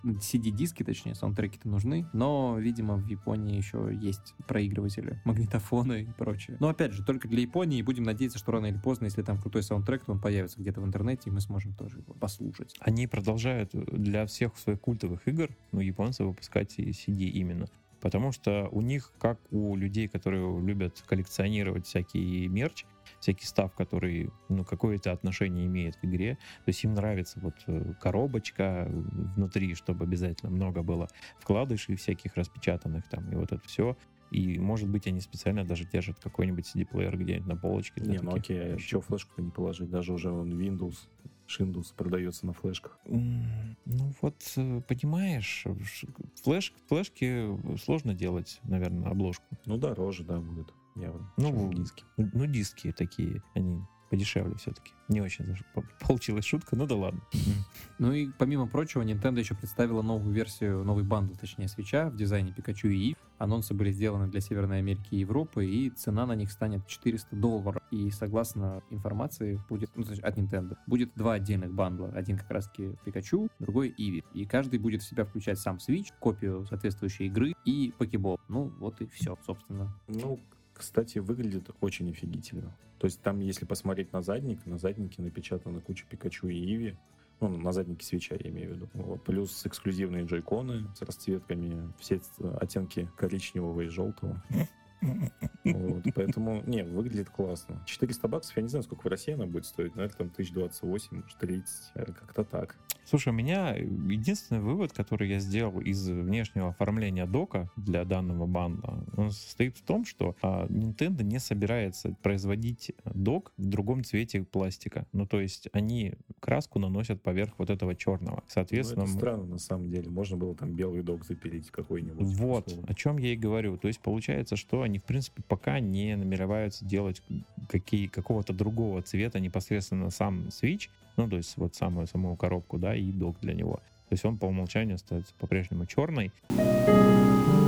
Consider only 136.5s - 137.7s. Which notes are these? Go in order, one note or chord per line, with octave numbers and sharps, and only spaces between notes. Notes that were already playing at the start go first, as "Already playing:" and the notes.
Already playing: C2 A#2 G3 D4
D#5
C2 A#2 G3 D4 G#4
D3 G3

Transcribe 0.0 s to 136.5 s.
CD-диски, точнее, саундтреки-то нужны, но, видимо, в Японии еще есть проигрыватели, магнитофоны и прочее. Но, опять же, только для Японии, будем надеяться, что рано или поздно, если там крутой саундтрек, то он появится где-то в интернете, и мы сможем тоже его послушать. Они продолжают для всех своих культовых игр, ну, японцы выпускать CD именно. Потому что у них, как у людей, которые любят коллекционировать всякий мерч, всякий став, который ну, какое-то отношение имеет к игре. То есть им нравится вот э, коробочка внутри, чтобы обязательно много было вкладышей всяких распечатанных там, и вот это все. И, может быть, они специально даже держат какой-нибудь CD-плеер где-нибудь на полочке. Не, ну окей, а что флешку-то не положить? Даже уже он Windows, Windows продается на флешках. Ну вот, э, понимаешь, флеш, флешки сложно делать, наверное, обложку. Ну, дороже, да, будет явно. Ну, диски. Ну, диски такие, они подешевле все-таки. Не очень получилась шутка, ну да ладно. Ну и помимо прочего, Nintendo еще представила новую версию, новый бандл, точнее, Switch'а в дизайне Пикачу и Иви. Анонсы были сделаны для Северной Америки и Европы, и цена на них станет 400 долларов. И согласно информации будет, ну, от Nintendo, будет два отдельных бандла. Один как раз-таки Пикачу, другой Иви. И каждый будет в себя включать сам Switch, копию соответствующей игры и покебол. Ну, вот и все, собственно. Ну, кстати, выглядит очень офигительно. То есть там, если посмотреть на задник, на заднике напечатана куча Пикачу и Иви. Ну, на заднике свеча, я имею в виду. Вот. Плюс эксклюзивные джойконы с расцветками, все оттенки коричневого и желтого. Вот, поэтому, не, выглядит классно. 400 баксов, я не знаю, сколько в России она будет стоить, но это там 1028, может, 30, э, как-то так. Слушай, у меня единственный вывод, который я сделал из внешнего оформления дока для данного банда, он состоит в том, что а, Nintendo не собирается производить док в другом цвете пластика. Ну, то есть они краску наносят поверх вот этого черного. Соответственно... Ну, это странно, на самом деле. Можно было там белый док запилить какой-нибудь. Вот, условно. о чем я и говорю. То есть получается, что они, в принципе, пока не намереваются делать какие, какого-то другого цвета непосредственно сам Switch, ну, то есть вот самую, саму коробку, да, и док для него. То есть он по умолчанию остается по-прежнему черный,